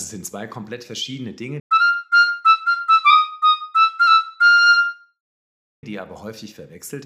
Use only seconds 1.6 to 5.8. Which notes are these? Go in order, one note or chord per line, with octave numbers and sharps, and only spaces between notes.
E6
F6
F6
E6
F6
E6
D6
D#6
D#6
E6
F6
E6
F6